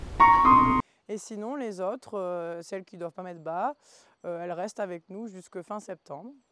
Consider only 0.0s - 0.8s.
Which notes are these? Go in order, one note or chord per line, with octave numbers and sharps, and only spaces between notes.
A#5 C#6
C6 D#6